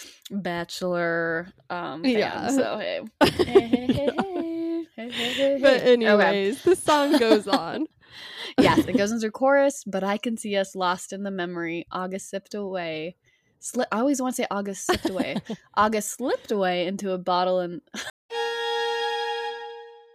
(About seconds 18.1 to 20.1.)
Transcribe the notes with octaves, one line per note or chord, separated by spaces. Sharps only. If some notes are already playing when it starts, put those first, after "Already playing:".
A#4 G#5